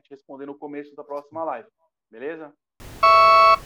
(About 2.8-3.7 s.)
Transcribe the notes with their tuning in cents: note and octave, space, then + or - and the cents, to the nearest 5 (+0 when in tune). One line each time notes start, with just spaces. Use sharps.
E5 +0 C#6 +5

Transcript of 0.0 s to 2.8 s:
Responder no começo da próxima live. Beleza?